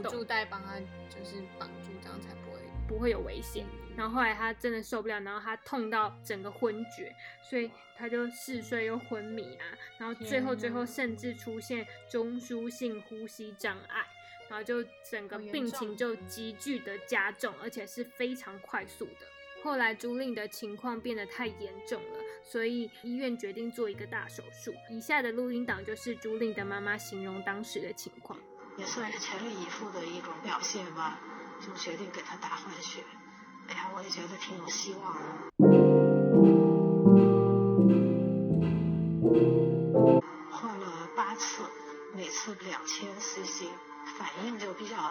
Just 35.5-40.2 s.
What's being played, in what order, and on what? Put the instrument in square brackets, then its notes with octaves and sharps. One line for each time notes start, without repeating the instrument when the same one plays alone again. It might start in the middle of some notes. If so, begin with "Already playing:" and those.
[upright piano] D3 G3 C4 F4 A#4
E3 G3 A#3
A#2 G3 A#3
E3 G3 C4 F4
E2 E3 A3
C3 E3 A#3 F4 A#4
C3 E3 A3 C4